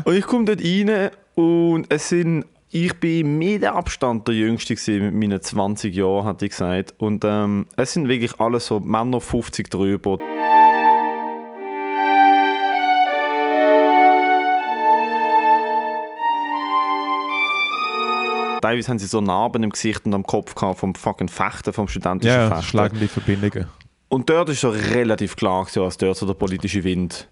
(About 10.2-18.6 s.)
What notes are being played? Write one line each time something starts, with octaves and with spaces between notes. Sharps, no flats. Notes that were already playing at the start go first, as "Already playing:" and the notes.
Already playing: A#3 D#4 G4
A5
D4 G4
G5
F#5
D4 F#4 A4 D5
D#5
F#5
A#3 D#4 A4 A5
D4 G4 A#5
C6
D6
A#3 F#4 A4 D#6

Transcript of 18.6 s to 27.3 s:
Teilweise haben sie so Narben im Gesicht und am Kopf gehabt vom fucking Fechten, vom studentischen Ja, Fechten. schlagende Verbindungen. Und dort ist so relativ klar, gewesen, als dort so der politische Wind.